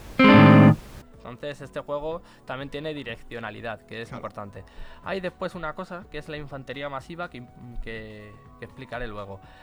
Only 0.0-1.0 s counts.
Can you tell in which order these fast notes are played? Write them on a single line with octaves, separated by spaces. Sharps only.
C4 G#3 D4 A2 D#3